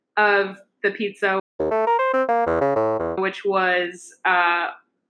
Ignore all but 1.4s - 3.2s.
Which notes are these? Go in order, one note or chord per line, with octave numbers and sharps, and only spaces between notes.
D#2
A3
A#4
C5
C4
A#3
E2
C#3
A2
E2